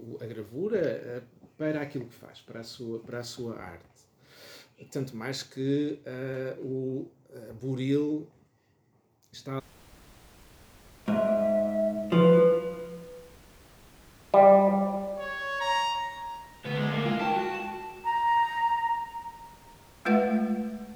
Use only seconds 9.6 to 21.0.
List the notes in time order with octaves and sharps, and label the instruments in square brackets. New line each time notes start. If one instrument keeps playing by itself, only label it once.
[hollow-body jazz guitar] G#2 [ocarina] E5
[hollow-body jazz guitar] F3 [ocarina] B4
[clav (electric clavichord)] G3
[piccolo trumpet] C#5
A#5
[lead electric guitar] D2 [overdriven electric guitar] B3
[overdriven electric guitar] G#3
A#3
[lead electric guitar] G#3 [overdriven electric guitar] F4
[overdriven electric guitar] A#4 G5 [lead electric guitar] A5
[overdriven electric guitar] F#4
[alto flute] A#5
[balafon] G#3 A3 F4 B4 E5 F#5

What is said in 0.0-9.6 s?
a gravura eh, para aquilo que faz, para a sua, para a sua arte. Tanto mais que uh, o Buril está